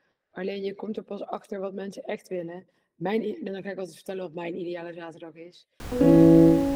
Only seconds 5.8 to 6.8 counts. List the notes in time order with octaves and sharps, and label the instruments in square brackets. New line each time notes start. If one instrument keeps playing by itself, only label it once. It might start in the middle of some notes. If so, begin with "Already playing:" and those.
[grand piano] B3
[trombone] E3 [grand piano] C#4